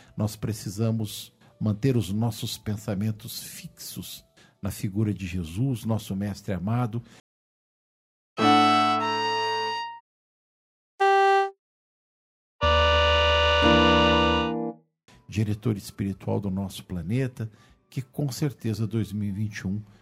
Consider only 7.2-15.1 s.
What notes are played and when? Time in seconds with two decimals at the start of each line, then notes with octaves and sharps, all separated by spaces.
8.38 A2 D4 E5 F#5
9.01 A#5
11.01 G4
12.63 D#2 B4 D5 A#5
13.62 E3 A#3 D4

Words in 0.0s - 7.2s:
Nós precisamos manter os nossos pensamentos fixos na figura de Jesus, nosso mestre amado,